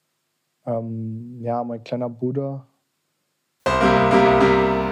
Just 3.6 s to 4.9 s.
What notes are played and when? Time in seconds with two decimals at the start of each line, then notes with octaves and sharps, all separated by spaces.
3.66 C2 C5
3.81 C3 G3 A#3
3.96 C2
4.11 C3 G3 A#3
4.25 C2
4.40 C3 G3 A#3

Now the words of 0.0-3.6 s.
ähm, ja, mein kleiner Bruder,